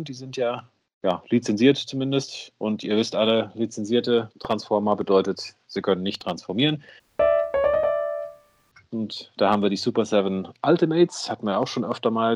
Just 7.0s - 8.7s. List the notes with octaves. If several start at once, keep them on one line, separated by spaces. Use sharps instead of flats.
D5 E5
C#5
D5
D#5
D5 E5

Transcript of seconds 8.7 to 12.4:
Und da haben wir die Super 7 Ultimates, hatten wir auch schon öfter mal.